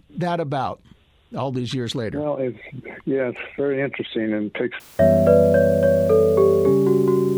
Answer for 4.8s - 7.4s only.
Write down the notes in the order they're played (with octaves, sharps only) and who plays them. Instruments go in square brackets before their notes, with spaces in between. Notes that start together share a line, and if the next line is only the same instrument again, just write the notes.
[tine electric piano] F#2 E3 G3 B3 [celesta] C#5 E5
[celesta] B4 D5
C#5
C#5
A4
G4
[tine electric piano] C#3 G3 C#4 [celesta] G4
[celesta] F#4
F#4